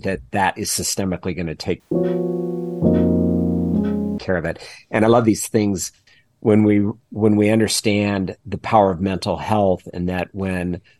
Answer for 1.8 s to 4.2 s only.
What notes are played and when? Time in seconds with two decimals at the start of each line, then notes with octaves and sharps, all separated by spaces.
1.91 F3 B3 F#4 C#5
2.82 F2 F3 A#3 D#4 F#4
3.73 G#3 C#4 G#4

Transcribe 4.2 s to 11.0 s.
care of it. And I love these things when we, when we understand the power of mental health and that when